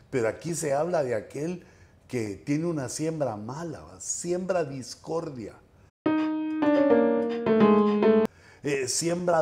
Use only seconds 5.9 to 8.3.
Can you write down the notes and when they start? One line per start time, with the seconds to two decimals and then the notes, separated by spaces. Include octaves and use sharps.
6.06 D#4
6.62 D4
6.76 C#4
6.90 A#3
7.46 A3
7.60 G#3
8.03 A3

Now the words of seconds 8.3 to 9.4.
eh, siembra